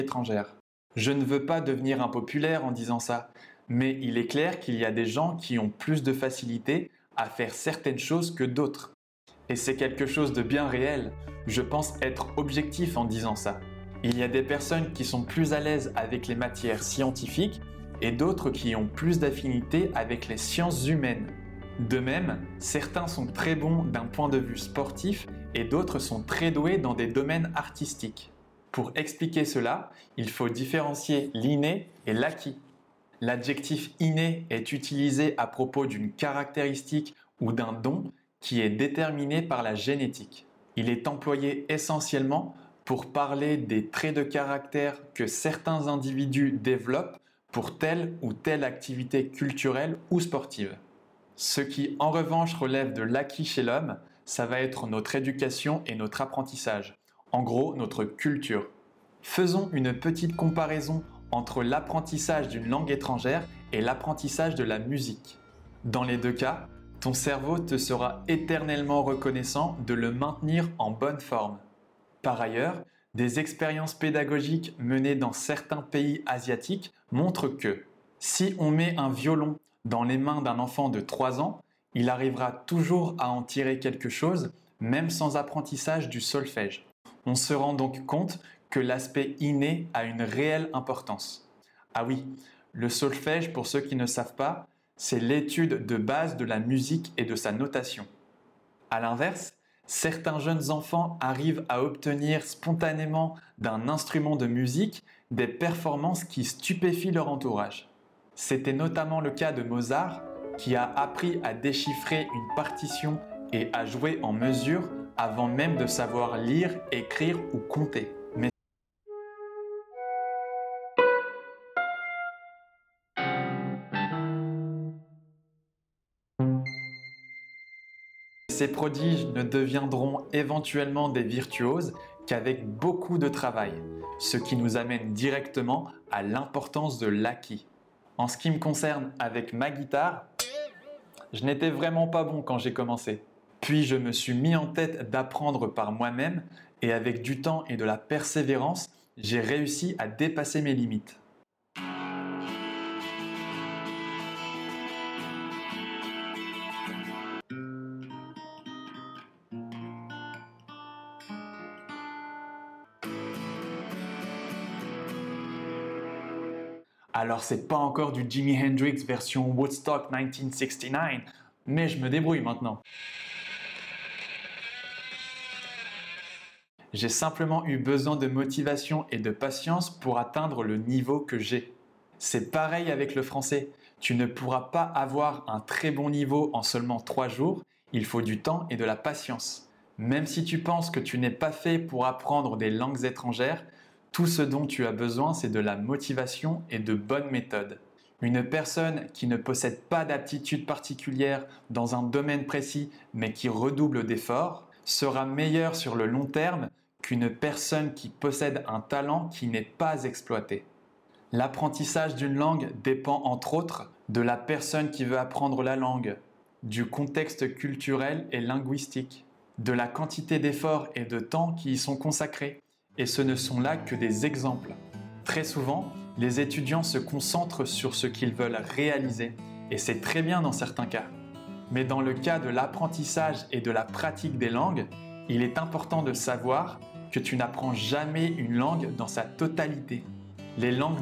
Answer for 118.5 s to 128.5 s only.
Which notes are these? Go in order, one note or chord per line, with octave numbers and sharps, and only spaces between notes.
G#4
B4 F#5
B4 C#5 F#6
F5
C2 C#3 F3 G3 G#4 F#5
C#2 G2 G4 A4 A5
D#3 E4
C3
C7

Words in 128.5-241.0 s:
ces prodiges ne deviendront éventuellement des virtuoses qu'avec beaucoup de travail, ce qui nous amène directement à l'importance de l'acquis. En ce qui me concerne avec ma guitare, je n'étais vraiment pas bon quand j'ai commencé. Puis je me suis mis en tête d'apprendre par moi-même et avec du temps et de la persévérance, j'ai réussi à dépasser mes limites. Alors c'est pas encore du Jimi Hendrix version Woodstock 1969, mais je me débrouille maintenant. J'ai simplement eu besoin de motivation et de patience pour atteindre le niveau que j'ai. C'est pareil avec le français. Tu ne pourras pas avoir un très bon niveau en seulement trois jours. Il faut du temps et de la patience. Même si tu penses que tu n'es pas fait pour apprendre des langues étrangères, tout ce dont tu as besoin, c'est de la motivation et de bonnes méthodes. Une personne qui ne possède pas d'aptitude particulière dans un domaine précis, mais qui redouble d'efforts, sera meilleure sur le long terme qu'une personne qui possède un talent qui n'est pas exploité. L'apprentissage d'une langue dépend entre autres de la personne qui veut apprendre la langue, du contexte culturel et linguistique, de la quantité d'efforts et de temps qui y sont consacrés. Et ce ne sont là que des exemples. Très souvent, les étudiants se concentrent sur ce qu'ils veulent réaliser, et c'est très bien dans certains cas. Mais dans le cas de l'apprentissage et de la pratique des langues, il est important de savoir que tu n'apprends jamais une langue dans sa totalité. Les langues